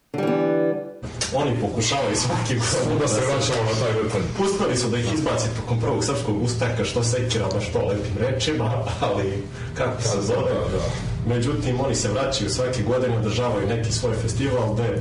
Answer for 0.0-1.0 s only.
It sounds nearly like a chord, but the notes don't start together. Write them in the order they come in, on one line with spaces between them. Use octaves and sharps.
D3 G3 E3 B3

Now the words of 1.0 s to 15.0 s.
Oni pokušavaju svaki godin Da se vraćamo na taj detalj. Pustili su da ih izbaci tokom prvog srpskog ustanka što sekirama, što lepim rečima, ali kako se zove. Da, da. Međutim, oni se vraćaju svake godine, održavaju neki svoj festival gde